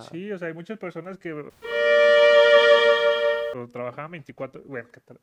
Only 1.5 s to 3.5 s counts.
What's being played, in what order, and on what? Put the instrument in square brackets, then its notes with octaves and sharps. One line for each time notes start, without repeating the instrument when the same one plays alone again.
[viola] A#4 D5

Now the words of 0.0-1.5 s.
Sí, o sea, hay muchas personas que